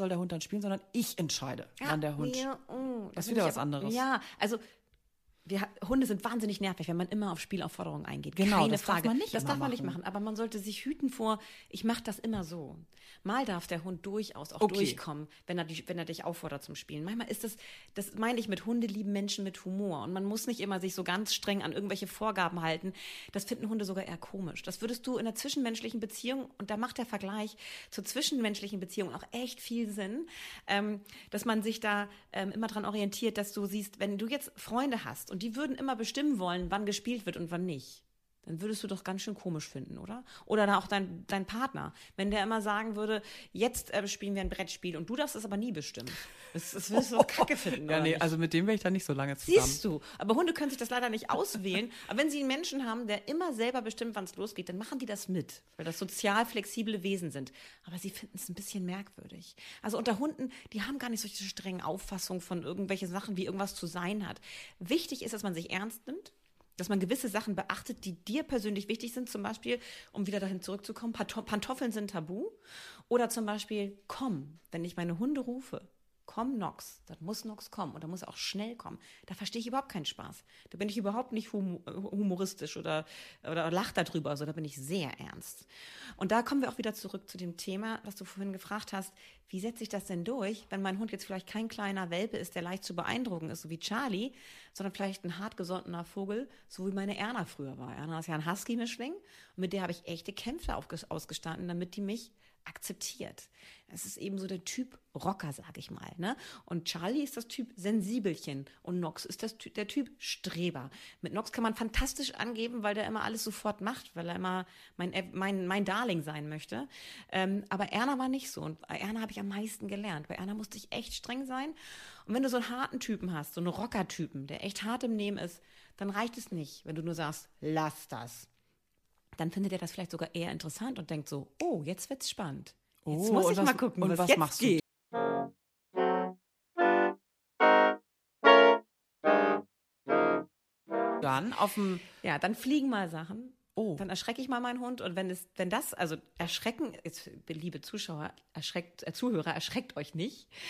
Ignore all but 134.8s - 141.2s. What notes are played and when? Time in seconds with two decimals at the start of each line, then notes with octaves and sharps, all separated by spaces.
135.13 F#2 C#3 F3 A#3
135.96 F#3 A3 C4
136.78 G3 B3 D4 F4
137.60 G#3 C4 D#4 F#4 A#4
138.42 A3 C#4 F4 A#4 C#5
139.25 G2 D#3 G#3
140.07 F#2 C#3 F3 A#3 D#4
140.89 E3 G3 A#3